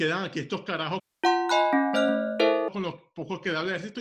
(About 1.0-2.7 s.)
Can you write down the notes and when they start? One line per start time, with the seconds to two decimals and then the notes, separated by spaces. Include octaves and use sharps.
1.24 F4 F#5 C6
1.49 D#5 G#5 B5 F#6
1.73 C#4
1.93 A3 C5 D#5 F6 F#6
2.08 A3
2.39 E4 A4 A#4 C5 E5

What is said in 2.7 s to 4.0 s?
con los pocos que da el ejército.